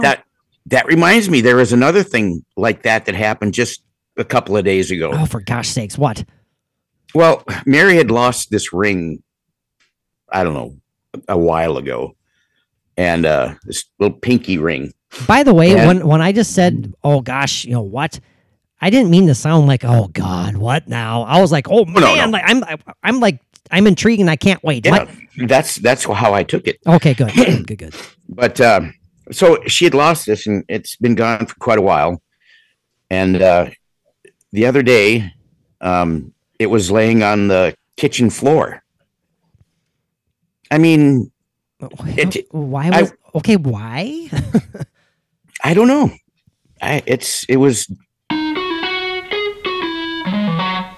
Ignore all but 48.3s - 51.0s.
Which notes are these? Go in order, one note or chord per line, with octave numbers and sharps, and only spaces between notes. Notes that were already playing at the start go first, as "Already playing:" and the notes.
D#4
F#4
E4
F#4
G#4
F#4
E4
F#3
G#3
E3
F#3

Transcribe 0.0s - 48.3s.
That that reminds me, there is another thing like that that happened just a couple of days ago. oh, for gosh sakes, what? Well, Mary had lost this ring, I don't know, a while ago, and uh this little pinky ring. By the way, Yeah. when when I just said, "Oh gosh," you know what? I didn't mean to sound like, "Oh God, what now?" I was like, "Oh no, man, no. like I'm I'm like I'm intrigued and I can't wait." Yeah, What? that's that's how I took it. Okay, good, good, good, good. But um, so she had lost this, and it's been gone for quite a while. And uh, the other day, um, it was laying on the kitchen floor. I mean, It- why I- was okay? Why? I don't know. I it's it was.